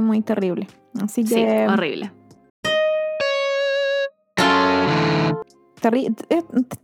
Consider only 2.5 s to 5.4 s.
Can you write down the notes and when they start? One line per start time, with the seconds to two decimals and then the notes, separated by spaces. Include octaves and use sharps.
2.65 D#5
3.21 C#5
4.38 F#3 C#4 F4 A4
4.88 D3 E3 A3